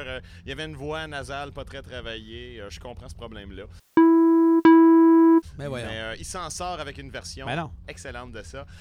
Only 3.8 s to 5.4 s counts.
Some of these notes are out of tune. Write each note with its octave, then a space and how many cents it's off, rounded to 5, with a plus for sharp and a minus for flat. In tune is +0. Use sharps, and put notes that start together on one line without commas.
E4 +0
E4 -5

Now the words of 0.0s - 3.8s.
euh, il y avait une voix nasale pas très travaillée. euh, je comprends ce problème-là.